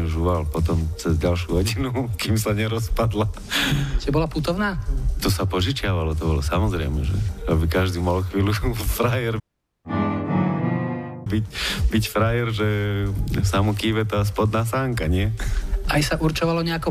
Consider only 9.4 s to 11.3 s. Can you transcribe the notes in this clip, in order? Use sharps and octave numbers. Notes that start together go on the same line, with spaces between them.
E2 G2 G#3 D4
G#2 D3 E3 F#3 A#3
B2 F3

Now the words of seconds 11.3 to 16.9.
byť, byť frajer, že sa mu kýve tá spodná sánka, nie? Aj sa určovalo nejako